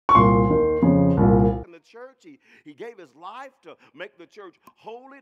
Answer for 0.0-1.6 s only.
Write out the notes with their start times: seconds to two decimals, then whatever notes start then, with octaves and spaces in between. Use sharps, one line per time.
0.09 C#6
0.15 C2 A#2 C6
0.50 D#2 D#3
0.82 F2 C#3
1.17 C2 A#2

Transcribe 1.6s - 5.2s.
and the church. He, he gave his life to make the church holy,